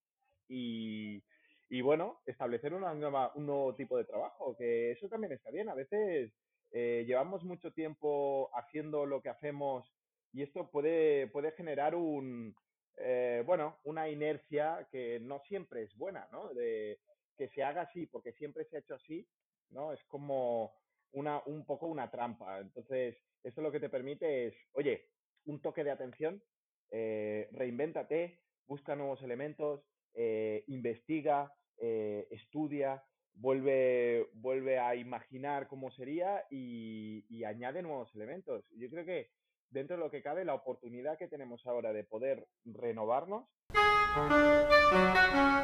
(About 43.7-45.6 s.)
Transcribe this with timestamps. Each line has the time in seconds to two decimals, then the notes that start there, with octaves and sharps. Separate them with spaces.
43.75 G#4
44.14 D3
44.29 D4
44.70 D5
44.91 F#3
45.14 F#4
45.32 C#4